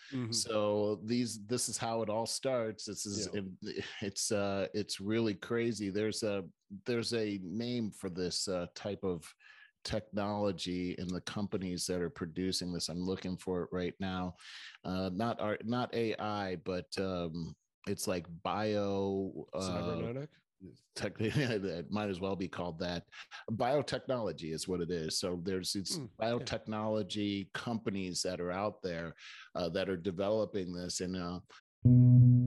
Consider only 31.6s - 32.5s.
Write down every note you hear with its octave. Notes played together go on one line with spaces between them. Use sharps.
B2
B2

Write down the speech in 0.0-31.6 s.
Mm-hmm. So these this is how it all starts. This is yeah. it, it's uh, it's really crazy. There's a there's a name for this uh, type of technology in the companies that are producing this. I'm looking for it right now. Uh, not art, not AI, but um, it's like bio. Uh, Cybernetic. Tech, it might as well be called that. Biotechnology is what it is. So there's these mm, biotechnology companies that are out there uh, that are developing this, and uh,